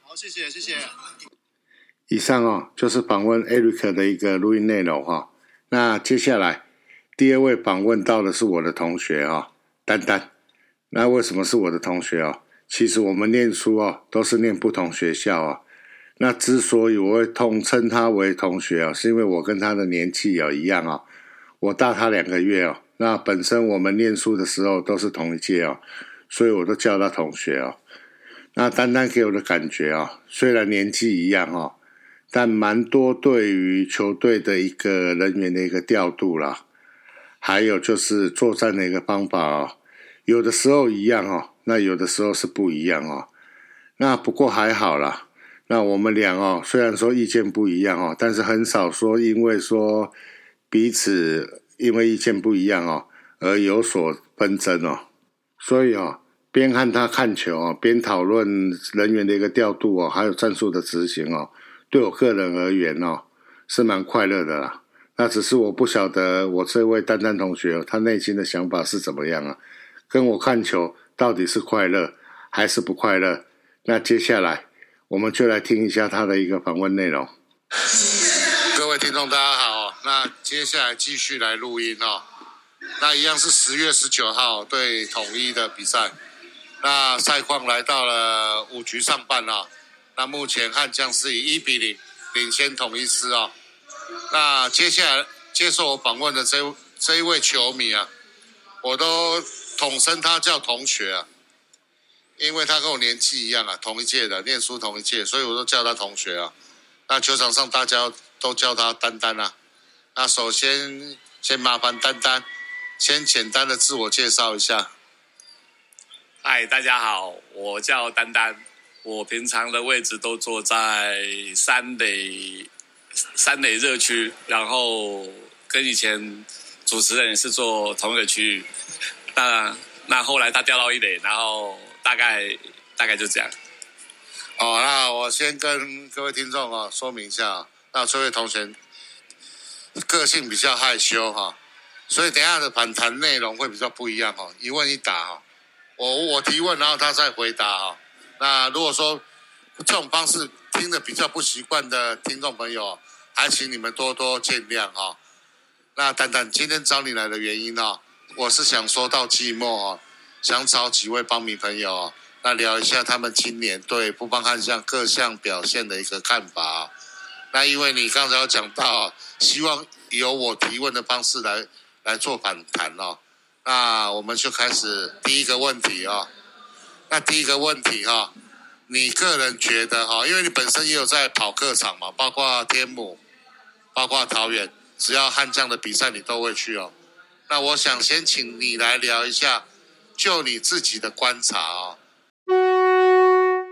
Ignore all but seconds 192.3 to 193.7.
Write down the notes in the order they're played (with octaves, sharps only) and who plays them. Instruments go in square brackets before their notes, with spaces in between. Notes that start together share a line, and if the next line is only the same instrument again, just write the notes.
[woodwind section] F#4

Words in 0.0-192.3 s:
好，谢谢，谢谢。以上哦，就是访问 Eric 的一个录音内容哈。那接下来第二位访问到的是我的同学哈。丹丹。那为什么是我的同学哦？其实我们念书哦，都是念不同学校啊。那之所以我会统称他为同学哦，是因为我跟他的年纪哦一样啊，我大他两个月哦。那本身我们念书的时候都是同一届哦，所以我都叫他同学哦。那丹丹给我的感觉啊，虽然年纪一样哦，但蛮多对于球队的一个人员的一个调度啦，还有就是作战的一个方法哦，有的时候一样哦。那有的时候是不一样哦，那不过还好啦。那我们俩哦，虽然说意见不一样哦，但是很少说因为说彼此因为意见不一样哦而有所纷争哦。所以哦，边看他看球哦，边讨论人员的一个调度哦，还有战术的执行哦，对我个人而言哦，是蛮快乐的啦。那只是我不晓得我这位丹丹同学他内心的想法是怎么样啊？跟我看球。到底是快乐还是不快乐？那接下来我们就来听一下他的一个访问内容。各位听众，大家好。那接下来继续来录音哦。那一样是十月十九号对统一的比赛。那赛况来到了五局上半啊。那目前悍将是以一比零领先统一师啊。那接下来接受我访问的这这一位球迷啊，我都。统称他叫同学啊，因为他跟我年纪一样啊，同一届的，念书同一届，所以我都叫他同学啊。那球场上大家都叫他丹丹啊。那首先先麻烦丹丹先简单的自我介绍一下。嗨，大家好，我叫丹丹，我平常的位置都坐在三垒三垒热区，然后跟以前主持人也是坐同一个区域。那那后来他掉到一垒，然后大概大概就这样。哦，那我先跟各位听众啊说明一下，那这位同学个性比较害羞哈，所以等下的访谈内容会比较不一样哈，一问一答哈，我我提问，然后他再回答哈。那如果说这种方式听得比较不习惯的听众朋友，还请你们多多见谅哈。那等等，今天找你来的原因呢？我是想说到寂寞哦，想找几位帮迷朋友哦，那聊一下他们今年对不帮悍将各项表现的一个看法。那因为你刚才有讲到，希望由我提问的方式来来做反弹哦。那我们就开始第一个问题哦。那第一个问题哈，你个人觉得哈，因为你本身也有在跑客场嘛，包括天母，包括桃园，只要悍将的比赛你都会去哦。那我想先请你来聊一下，就你自己的观察啊，